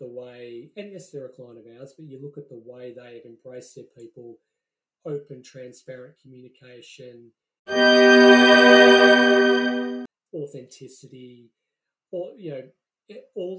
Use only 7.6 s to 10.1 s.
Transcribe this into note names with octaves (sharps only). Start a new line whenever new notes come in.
B3 G4 D#5 G6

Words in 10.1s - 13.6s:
authenticity, or you know, all